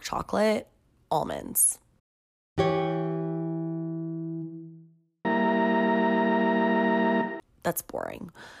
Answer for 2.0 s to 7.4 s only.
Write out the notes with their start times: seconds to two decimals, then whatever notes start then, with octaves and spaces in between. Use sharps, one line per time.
2.58 E3 G4 C#5
5.25 G3 A#3 E4 A#5